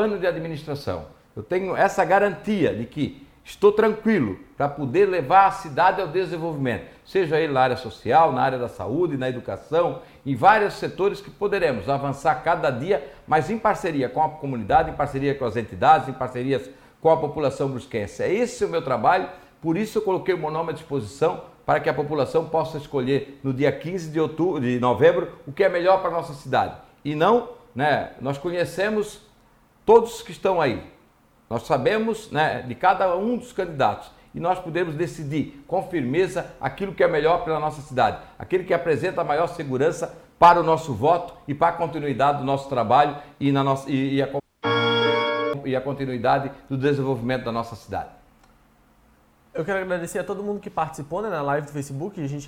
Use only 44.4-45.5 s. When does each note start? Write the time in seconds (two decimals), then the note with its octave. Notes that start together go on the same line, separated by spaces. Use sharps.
44.64 A#1 A#4 G#5 C#6 G#6
45.02 D4 A4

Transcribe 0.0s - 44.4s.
anos de administração. Eu tenho essa garantia de que Estou tranquilo para poder levar a cidade ao desenvolvimento, seja ele na área social, na área da saúde, na educação, em vários setores que poderemos avançar cada dia, mas em parceria com a comunidade, em parceria com as entidades, em parcerias com a população brusquense. É esse o meu trabalho, por isso eu coloquei o meu nome à disposição para que a população possa escolher no dia 15 de, outubro, de novembro o que é melhor para a nossa cidade. E não, né, nós conhecemos todos que estão aí, nós sabemos né, de cada um dos candidatos e nós podemos decidir com firmeza aquilo que é melhor para a nossa cidade, aquele que apresenta a maior segurança para o nosso voto e para a continuidade do nosso trabalho e, na nossa, e, e, a,